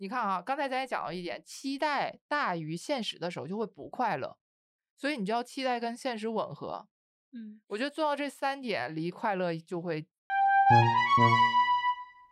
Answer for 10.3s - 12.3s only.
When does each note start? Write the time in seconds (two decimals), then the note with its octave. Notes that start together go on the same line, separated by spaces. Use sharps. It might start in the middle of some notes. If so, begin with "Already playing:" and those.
Already playing: G5
10.66 G5
10.70 A#2 G#5
10.81 A#5
10.94 B5
11.05 C#6
11.17 A#2 B5
11.24 C#6
11.31 B5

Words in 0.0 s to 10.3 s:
你看啊，刚才咱也讲到一点，期待大于现实的时候就会不快乐，所以你就要期待跟现实吻合。嗯，我觉得做到这三点，离快乐就会